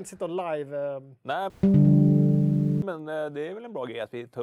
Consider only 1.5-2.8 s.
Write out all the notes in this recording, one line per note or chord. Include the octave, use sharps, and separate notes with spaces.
G3
D3
F3